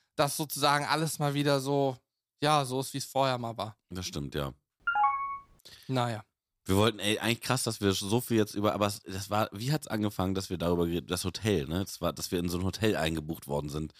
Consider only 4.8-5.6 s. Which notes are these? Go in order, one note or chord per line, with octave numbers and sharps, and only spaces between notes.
F6
G#5
C#6